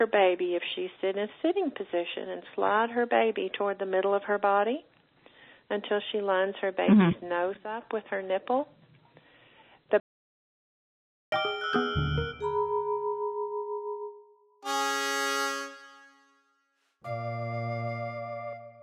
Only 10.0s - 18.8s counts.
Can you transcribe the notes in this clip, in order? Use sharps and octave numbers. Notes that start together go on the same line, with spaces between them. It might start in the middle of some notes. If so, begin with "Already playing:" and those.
D#5 G5 D6 F6 D7 G7
G#4
E6 F#6
B3 G#4 G6
D#1 D3 D4
A#4
G#4 A#5 B5
C#4 G#4
A#2 D5 F5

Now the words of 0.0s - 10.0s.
her baby, if she's in a sitting position, and slide her baby toward the middle of her body until she lines her baby's mm-hmm. nose up with her nipple, the